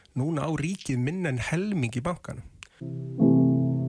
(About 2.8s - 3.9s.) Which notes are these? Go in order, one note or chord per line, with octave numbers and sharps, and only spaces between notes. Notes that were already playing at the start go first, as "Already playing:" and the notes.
Already playing: C3 E3
C3 E3 A3 C4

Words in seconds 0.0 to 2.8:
núna á ríkið minna en helming í bankanum.